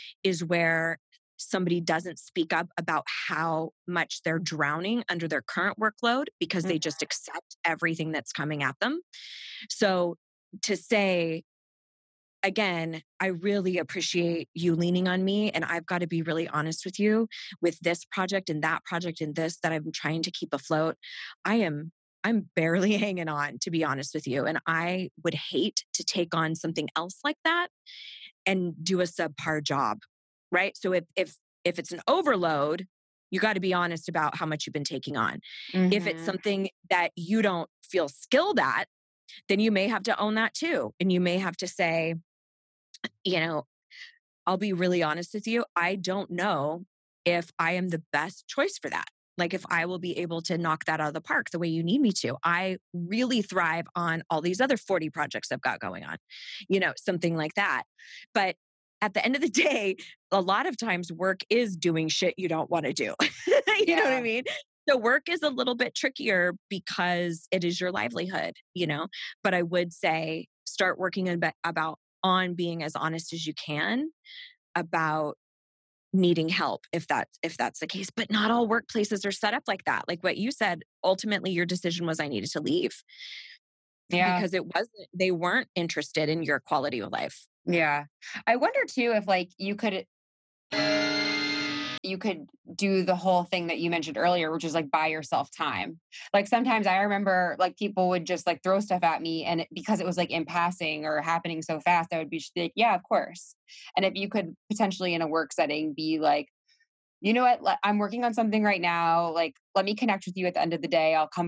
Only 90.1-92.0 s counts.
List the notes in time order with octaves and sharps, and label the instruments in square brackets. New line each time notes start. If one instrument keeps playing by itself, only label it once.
[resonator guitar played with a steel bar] D3 G#3 [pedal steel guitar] D4 [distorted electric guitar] B4 D5 [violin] F6 C7
[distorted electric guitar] B3 D#4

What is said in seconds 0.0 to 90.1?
is where somebody doesn't speak up about how much they're drowning under their current workload because mm-hmm. they just mm-hmm. accept everything that's coming at them. So, to say, again, I really appreciate you leaning on me. And I've got to be really honest with you with this project and that project and this that I'm trying to keep afloat. I am. I'm barely hanging on, to be honest with you. And I would hate to take on something else like that and do a subpar job. Right. So if if if it's an overload, you got to be honest about how much you've been taking on. Mm-hmm. If it's mm-hmm. something that you don't feel skilled at, then you may have to own that too. And you may have to say, you know, I'll be really honest with you. I don't know if I am the best choice for that. Like if I will be able to knock that out of the park the way you need me to. I really thrive on all these other 40 projects I've got going on, you know, something like that. But at the end of the day, a lot of times work is doing shit you don't want to do. you yeah. know what I mean? So work is a little bit trickier because it is your livelihood, you know. But I would say start working about on being as honest as you can about needing help if that's if that's the case but not all workplaces are set up like that like what you said ultimately your decision was i needed to leave yeah because it wasn't they weren't interested in your quality of life yeah. I wonder too if like you could